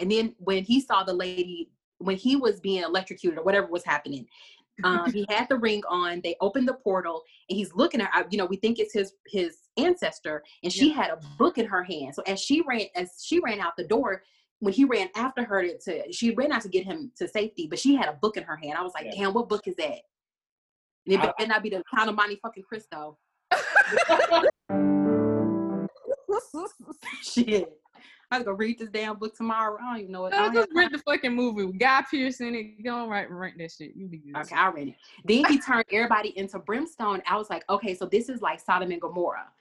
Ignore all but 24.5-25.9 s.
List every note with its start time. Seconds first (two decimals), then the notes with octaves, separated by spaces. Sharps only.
24.69 D3 G3 D4 G4
25.03 A2 A3 D4
25.36 E3 G3 E4
25.69 E3 G3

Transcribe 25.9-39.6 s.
Shit. I have to go read this damn book tomorrow. I don't even know what. I don't just have rent the fucking movie. with Guy Pearce in it. Go on, right, rent that shit. You be good. Okay, I'll read it. Then he turned everybody into brimstone. I was like, okay, so this is like Sodom and Gomorrah.